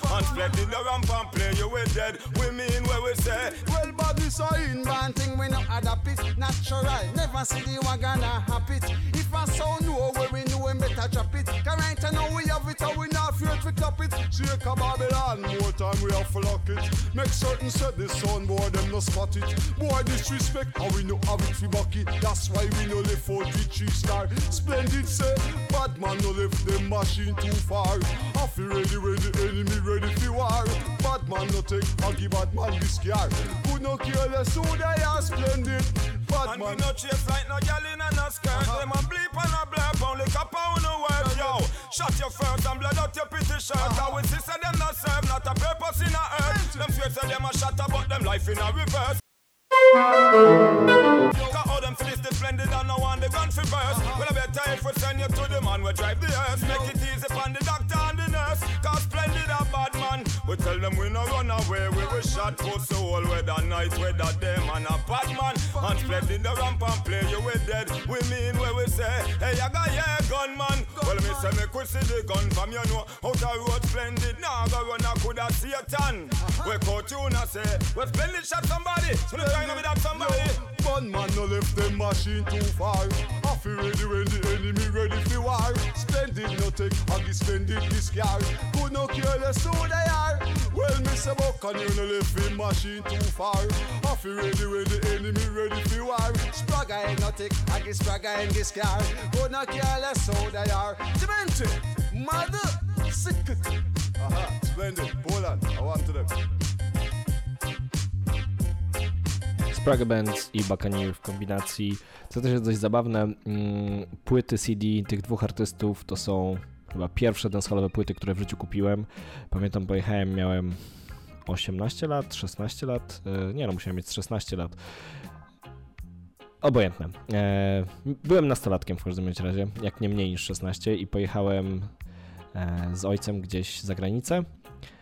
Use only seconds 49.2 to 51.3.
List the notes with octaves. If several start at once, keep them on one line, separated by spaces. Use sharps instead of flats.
C5
B3
E5
A3
E3
G#3
A2
B4
D4
C3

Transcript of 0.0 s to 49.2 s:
And splendid the ramp and play you we dead. We mean where we say. Well, body so in man thing we no adapt it natural. Never see the wagon a happy it. If I saw know where we know we better drop it. Cause right now we have it and we not afraid to clap it. Shake a Babylon, more time we have to lock it. Make certain set the soundboard them no spot it. Boy disrespect, how we no have it for bucket. That's why we no left for the three star. Splendid say, bad man no left them machine too far. I feel ready when the enemy ready for war. Bad man no take, I give bad man this car. Who no care less who they are splendid. Bad And man. we no chase like no gal in a no skirt. Them a bleep and a blurp Only copper on the work, yo. Shot your first and blood out your pretty shirt. Uh we sister them not serve Not a purpose in a earth. Them swear say them a shatter But them life in a reverse.